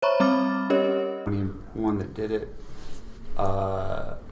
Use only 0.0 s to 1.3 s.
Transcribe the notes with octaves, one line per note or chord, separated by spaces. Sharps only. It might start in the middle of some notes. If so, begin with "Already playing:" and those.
C5 C#5 E5 A#5 B5 C#6
G3 C4 B5 D6 F6 A6
C#4 G4 A#4 C#5 D#5